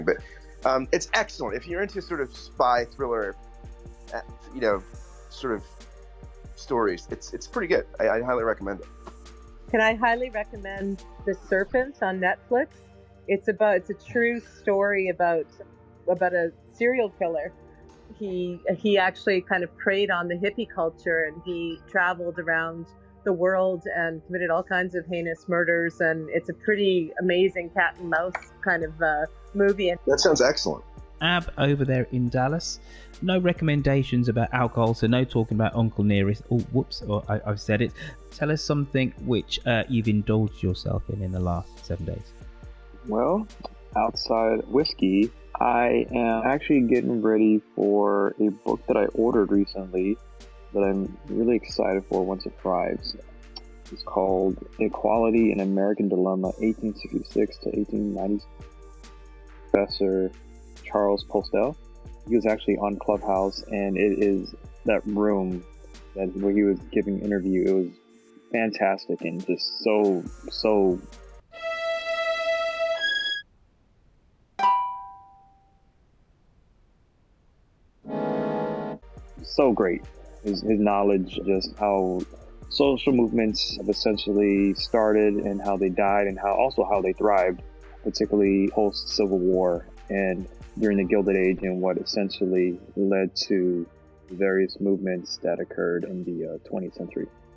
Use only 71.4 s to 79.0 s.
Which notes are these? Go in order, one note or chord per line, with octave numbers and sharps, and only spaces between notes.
E5
G#6
G5 B5
D#3 E3 G#3 A3 B3 C#4